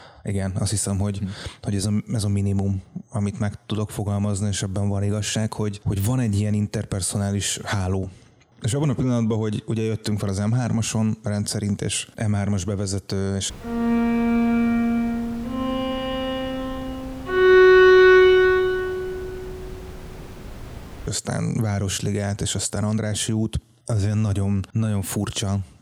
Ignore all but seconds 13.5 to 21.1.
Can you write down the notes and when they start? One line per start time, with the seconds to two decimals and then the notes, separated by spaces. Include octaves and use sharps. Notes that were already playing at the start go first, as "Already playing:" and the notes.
13.66 A#3
15.49 C4
17.30 F#4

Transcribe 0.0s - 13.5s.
Igen, azt hiszem, hogy, hmm. hogy ez, a, ez a minimum, amit meg tudok fogalmazni, és ebben van igazság, hogy, hogy van egy ilyen interpersonális háló, és abban a pillanatban, hogy ugye jöttünk fel az M3-ason rendszerint, és M3-as bevezető, és